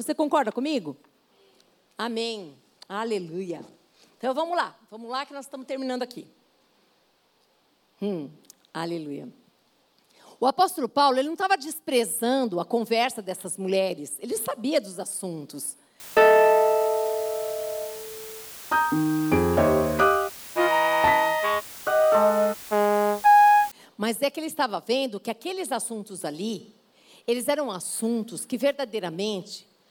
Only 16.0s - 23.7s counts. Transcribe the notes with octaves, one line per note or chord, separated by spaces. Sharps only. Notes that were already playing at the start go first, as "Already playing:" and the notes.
A4 D#5 E5
A#5 D#6 G6
D#3
F2 G#4 D7
D#2 G4 C5 C#5 D#5 E5
G4 D#5 F5 D6 D#6 F#6
E3 F4 D#5
A#5
A#5
A5 B6
G#3 C#6
G4 D#5 F#5
G#3 A4
G#3
G#5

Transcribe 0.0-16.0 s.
Você concorda comigo? Amém. Aleluia. Então vamos lá, vamos lá que nós estamos terminando aqui. Hum, aleluia. O apóstolo Paulo ele não estava desprezando a conversa dessas mulheres, ele sabia dos assuntos,